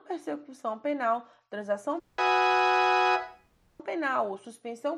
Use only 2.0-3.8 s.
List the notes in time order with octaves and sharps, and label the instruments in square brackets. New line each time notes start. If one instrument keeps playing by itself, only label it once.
[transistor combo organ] F#4 B4 E5 G#5 D#6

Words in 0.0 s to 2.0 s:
persecução penal, transação